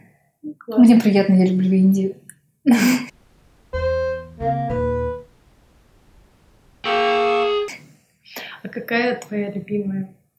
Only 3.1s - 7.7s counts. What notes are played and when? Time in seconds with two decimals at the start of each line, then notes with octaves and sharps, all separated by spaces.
3.73 E2 C5
4.40 C#3 A#3 C4
4.70 D#2 A#2 B4
6.85 A#3 G#4 G5 C#6 E6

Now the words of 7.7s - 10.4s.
А какая твоя любимая